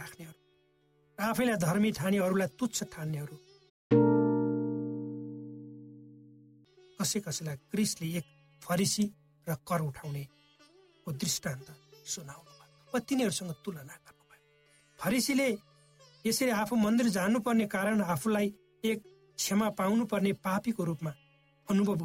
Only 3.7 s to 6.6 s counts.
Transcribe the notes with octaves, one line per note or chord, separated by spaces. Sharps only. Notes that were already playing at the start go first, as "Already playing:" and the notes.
B2 A3 D4 A#4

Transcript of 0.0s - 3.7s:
राख्नेहरू आफैलाई धर्मी ठाने अरूलाई तुच्छ ठान्नेहरू